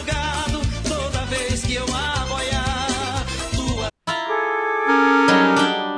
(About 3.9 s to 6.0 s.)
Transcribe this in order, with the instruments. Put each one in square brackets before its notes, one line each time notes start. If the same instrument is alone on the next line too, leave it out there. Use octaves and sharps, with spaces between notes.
[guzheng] E4 F4 A#5
[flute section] G#4 A4 D6
[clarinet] C#4 [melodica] A#4
[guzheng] F#3 G3 D#4
D4 G4 G5